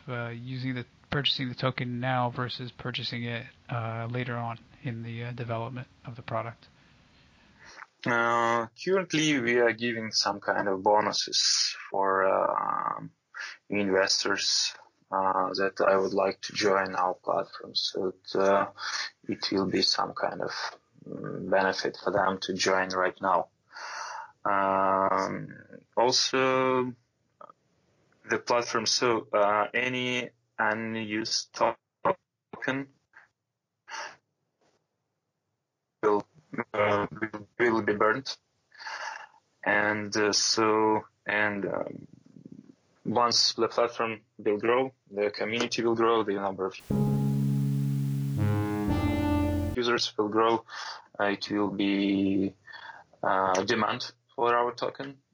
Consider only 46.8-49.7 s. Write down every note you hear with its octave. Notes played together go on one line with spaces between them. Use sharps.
C#3 G#3
G#2
F1 F2 A2 D4